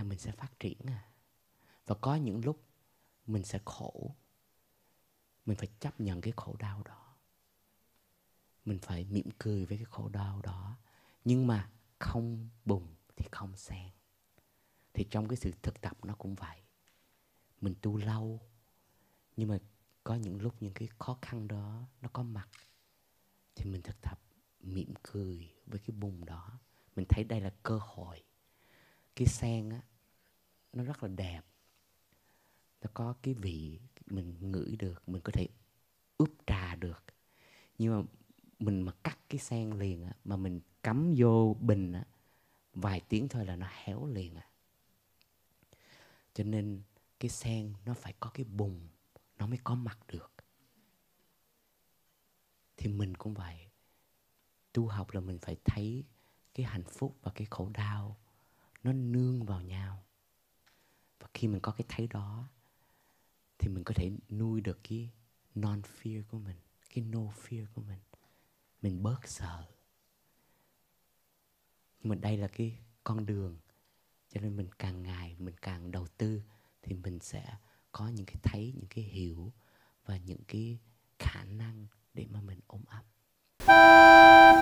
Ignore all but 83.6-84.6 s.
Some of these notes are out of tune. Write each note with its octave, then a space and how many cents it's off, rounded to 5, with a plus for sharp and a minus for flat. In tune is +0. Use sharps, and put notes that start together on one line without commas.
E4 +0 G5 +0